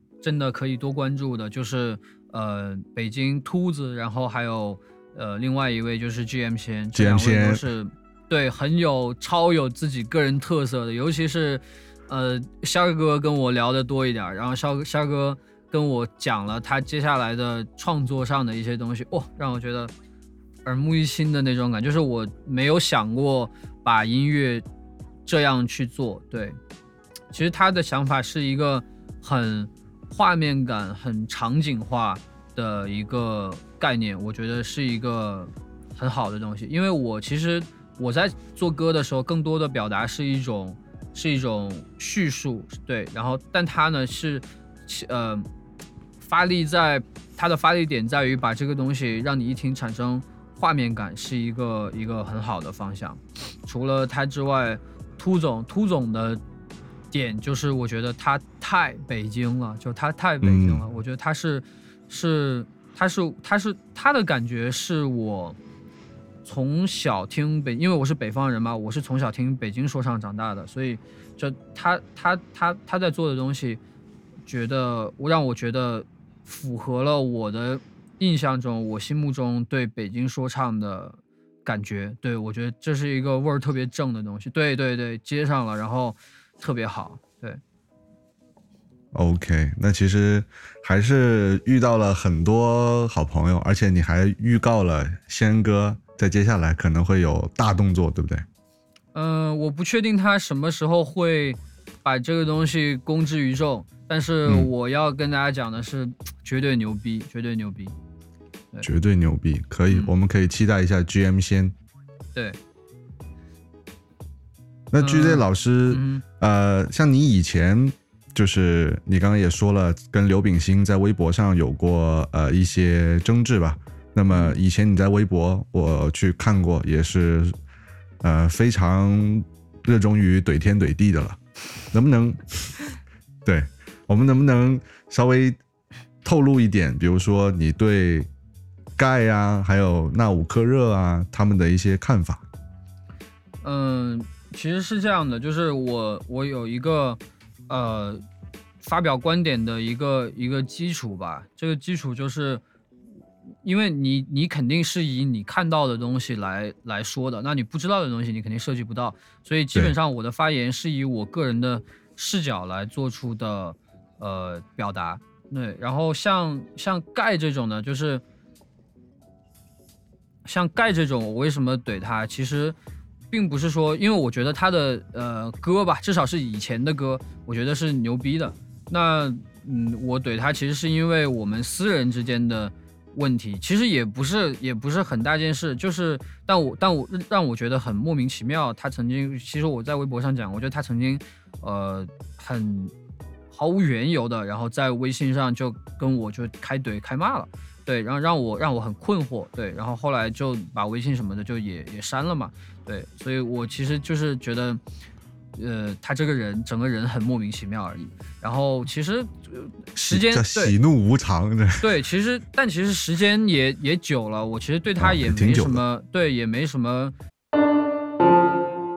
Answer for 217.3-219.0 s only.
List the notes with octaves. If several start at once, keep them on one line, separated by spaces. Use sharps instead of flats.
D4
F3